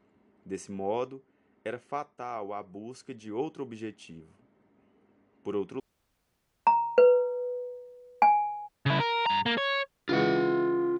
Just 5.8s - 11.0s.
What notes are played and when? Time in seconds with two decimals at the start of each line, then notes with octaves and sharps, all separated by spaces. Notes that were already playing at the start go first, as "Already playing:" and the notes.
6.67 A#5
6.98 B4
8.22 G#5
8.86 C#3 E4
9.00 A#4
9.26 G2 A#5
9.46 A#3
9.57 C#5
10.09 C#3 E3 G#3 F4 F#5